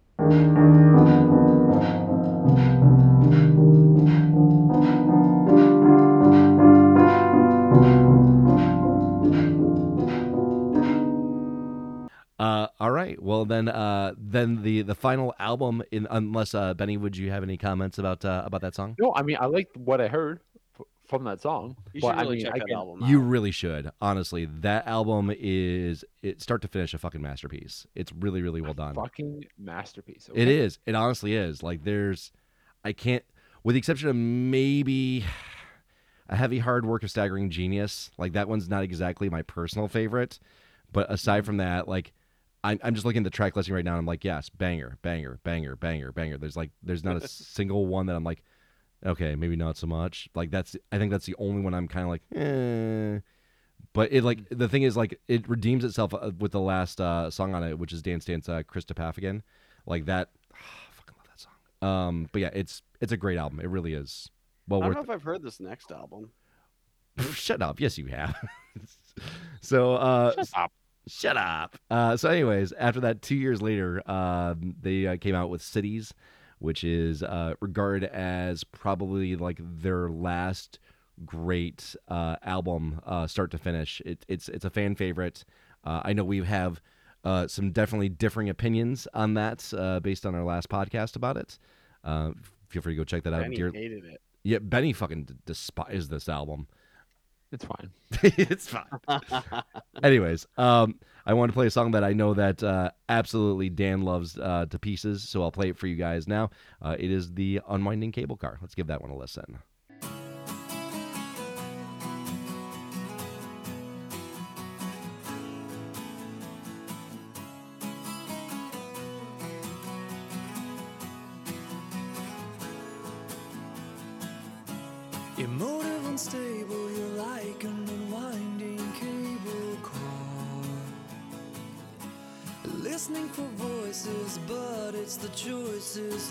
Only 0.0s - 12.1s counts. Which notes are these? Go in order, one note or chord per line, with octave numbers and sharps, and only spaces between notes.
D#2 D#3 G#3 D4
D#2 D#3 G#3 D4
F2 D3 G#3 B3
F2 D3 G#3 B3
G#2 F3 C4 D#4
G#2 F3 C4 D#4
C2 C3 F3 B3
C2 C3 F3 B3
D#2 D#3 G3 D4
D#2 D#3 G3 D4
D#2 D3 F3
D#2 D3 F3
D3 F3 B3 D#4
D3 F3 B3 D#4
D3 G3 D4 F4
D3 G3 D4 F4
G2 D3 G3 D4 F4
G2 D3 G3 D4 F4
B2 B3 F4
B2 B3 F4
C2 B2 B3 F4
C2 B2 B3 F4
G2 F3 C4 F4
G2 F3 C4 F4
F2 D#3 G#3 D4 F4
F2 D#3 G#3 D4 F4
B2 B3 F4
B2 B3 F4
D3 G#3 B3 D#4